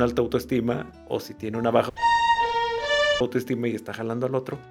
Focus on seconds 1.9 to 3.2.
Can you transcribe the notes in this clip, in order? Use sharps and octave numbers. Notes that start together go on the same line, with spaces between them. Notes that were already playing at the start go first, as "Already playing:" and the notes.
A#5
A#4
D5